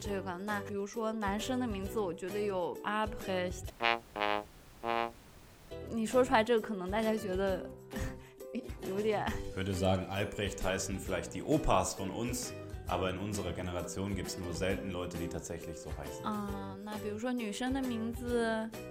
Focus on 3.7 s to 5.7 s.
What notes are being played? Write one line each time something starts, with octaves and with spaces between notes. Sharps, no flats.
A#2
G#2
A#2